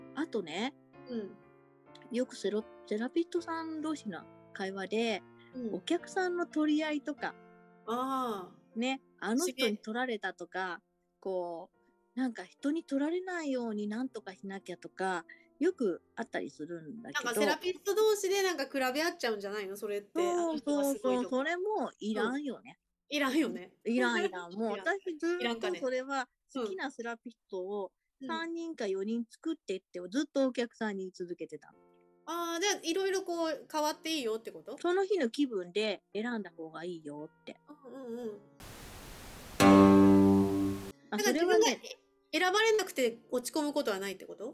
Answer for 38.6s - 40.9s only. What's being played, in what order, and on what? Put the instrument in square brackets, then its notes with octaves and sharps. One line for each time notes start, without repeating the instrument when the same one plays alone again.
[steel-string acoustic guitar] G2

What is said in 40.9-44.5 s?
あだから自分がそれはね選ばれなくて落ち込むことはないってこと？